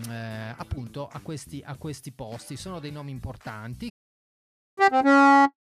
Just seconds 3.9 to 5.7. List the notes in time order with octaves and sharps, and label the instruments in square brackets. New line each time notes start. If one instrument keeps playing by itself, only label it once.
[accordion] G4
C4
C#4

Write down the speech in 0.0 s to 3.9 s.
eh, appunto a questi, a questi posti. Sono dei nomi importanti